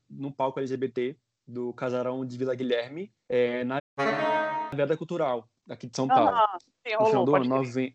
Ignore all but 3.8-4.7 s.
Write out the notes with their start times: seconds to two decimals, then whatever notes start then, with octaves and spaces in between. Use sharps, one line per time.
3.99 C#3
4.05 A3
4.11 D3
4.17 D#4